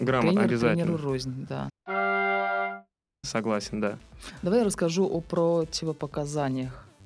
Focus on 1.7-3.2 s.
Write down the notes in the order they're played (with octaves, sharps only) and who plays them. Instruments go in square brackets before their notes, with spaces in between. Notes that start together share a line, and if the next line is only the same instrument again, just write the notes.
[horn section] G3 F5